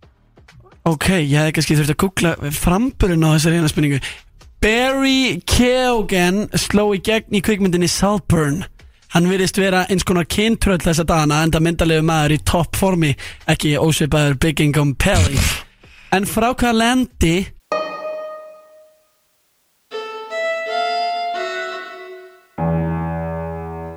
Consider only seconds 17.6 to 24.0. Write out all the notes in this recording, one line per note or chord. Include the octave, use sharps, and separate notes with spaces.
D#5
A4
E5
A4 F5
F#4 E5
E2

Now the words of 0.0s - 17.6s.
Ok, ég hefði kannski þurft að googla framburinn á þessari eina spurningu Barry Keoghan sló í gegn í kvikmyndinni Saltburn. Hann virðist vera eins konar kyntröll þessa dagana enda myndalegu maður í topp formi ekki ósvipaður Biggingum Pelly En frá hvaða landi